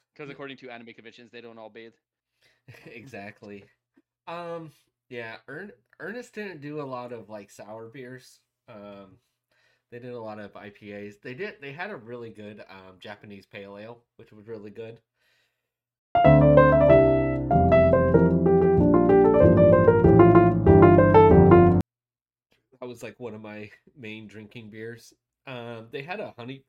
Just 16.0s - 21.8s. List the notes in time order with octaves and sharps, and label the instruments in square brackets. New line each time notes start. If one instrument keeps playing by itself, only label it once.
[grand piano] F5
D2 D3 A3 C4 E5
D5
C5
E5
D5
C2 C3 G3 D4 E5
F1 E2 C3 E3 G3 F5
E5
C5
F2 E3 G3 C4 A#4
G4
G4
A#1 A#2 G3 D4
F4
G4
A4
D5
A1 G2 F3 A#3 C5
D5
C5
A#4
A#1 A2 E3 G4
F4
F4
G1 G2 E3 G4
F4
C5
A4
G1 F2 D3 G4
F4